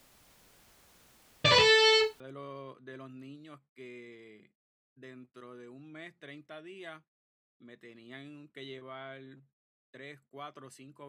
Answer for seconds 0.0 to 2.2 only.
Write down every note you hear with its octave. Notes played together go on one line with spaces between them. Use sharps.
D5
B4
A4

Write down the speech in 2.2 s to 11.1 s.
de los, de los niños que dentro de un mes, 30 días, me tenían que llevar tres, cuatro, cinco